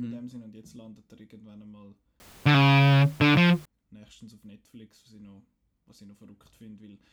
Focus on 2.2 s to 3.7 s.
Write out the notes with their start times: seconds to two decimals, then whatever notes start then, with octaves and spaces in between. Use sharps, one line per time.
2.46 D3
2.54 C#3
3.21 D3
3.37 F3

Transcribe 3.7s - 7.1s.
nächstens auf Netflix, was ich noch, was ich noch verrückt finde, weil